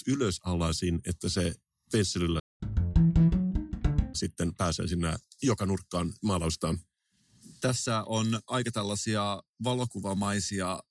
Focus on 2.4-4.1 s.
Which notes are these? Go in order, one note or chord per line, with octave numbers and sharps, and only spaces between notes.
G#1
F2
E3
E3
F#3
D#4
B3
D3
C4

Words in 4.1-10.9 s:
sitten pääsee sinne joka nurkkaan maalaustaan. Tässä on aika tällaisia valokuvamaisia